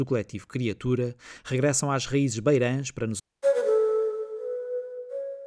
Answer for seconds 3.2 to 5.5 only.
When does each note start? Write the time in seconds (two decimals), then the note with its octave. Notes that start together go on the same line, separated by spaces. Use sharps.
3.43 C#5
3.54 B4
3.65 A4
4.38 B4
5.11 C#5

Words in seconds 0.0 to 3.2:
do coletivo Criatura, regressam às raízes beirãs para nos